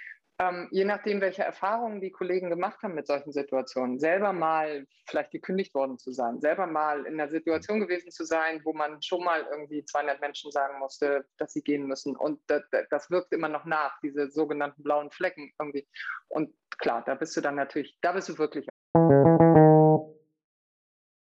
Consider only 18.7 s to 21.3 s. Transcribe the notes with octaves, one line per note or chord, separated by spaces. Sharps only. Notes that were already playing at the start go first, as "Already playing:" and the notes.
E3
C#3
E3
E3
D#3